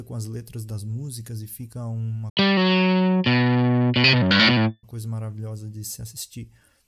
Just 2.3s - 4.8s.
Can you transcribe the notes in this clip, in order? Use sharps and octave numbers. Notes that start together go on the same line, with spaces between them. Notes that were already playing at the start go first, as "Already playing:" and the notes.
G3
F#3
B2
B2
C3
B2
F#2
G2
A2
B2
A2